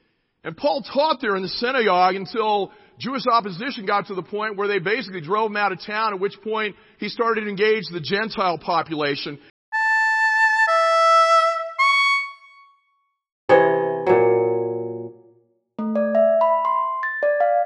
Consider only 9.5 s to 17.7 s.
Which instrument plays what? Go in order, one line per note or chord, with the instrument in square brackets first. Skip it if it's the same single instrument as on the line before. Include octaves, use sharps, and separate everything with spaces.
[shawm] A5
E5
C#6
[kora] C3 E3 C#5 D#5
A#2 F#3
[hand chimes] A3
D5
E5
B5
C6
A6
D5
F5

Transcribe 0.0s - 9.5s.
And Paul taught there in the synagogue until Jewish opposition got to the point where they basically drove him out of town, at which point he started to engage the Gentile population.